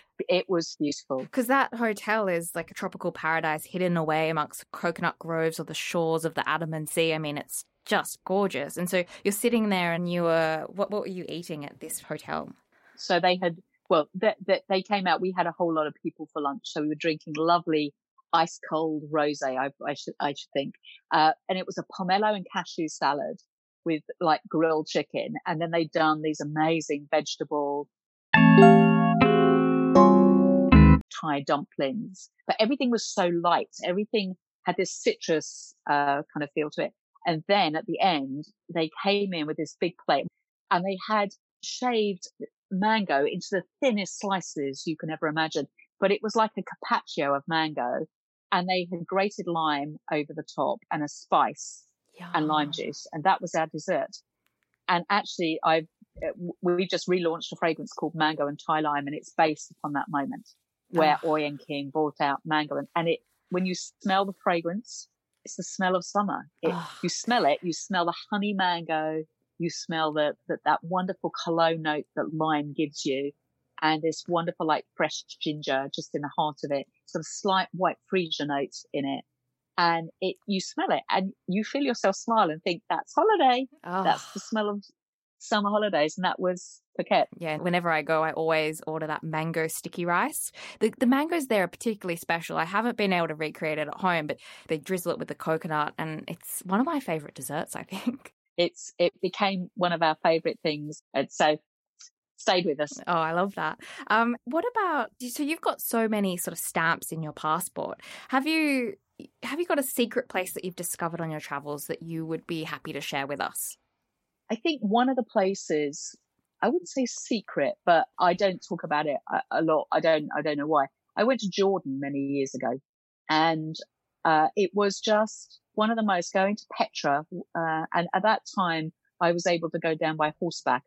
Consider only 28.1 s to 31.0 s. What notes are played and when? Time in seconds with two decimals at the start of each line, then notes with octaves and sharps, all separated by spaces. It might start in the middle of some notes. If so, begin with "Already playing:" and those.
28.34 E3 A3 C4 C#5 A5
28.58 A3 G4 F5
29.22 C4 F#4 G#4
29.95 G3 F4 C#5 G#5 C6
30.72 D2 D#3 G#3 C4 B4